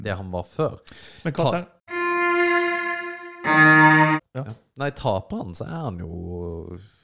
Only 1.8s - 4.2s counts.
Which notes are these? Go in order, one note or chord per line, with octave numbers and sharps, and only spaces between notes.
F4
D#3